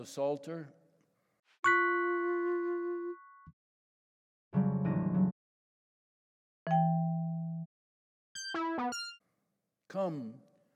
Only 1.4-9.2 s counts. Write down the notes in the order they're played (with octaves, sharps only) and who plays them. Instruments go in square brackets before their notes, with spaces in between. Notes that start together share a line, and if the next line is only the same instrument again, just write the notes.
[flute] F4 [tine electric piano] C#6 F#6 B6
[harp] F2 C#3 F#3 G3
A1 D#2 D4 A#6 D#7
C#3 F#3
[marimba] E3 G5
[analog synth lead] G6
E4
B3
F6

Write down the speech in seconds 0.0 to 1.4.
psalter.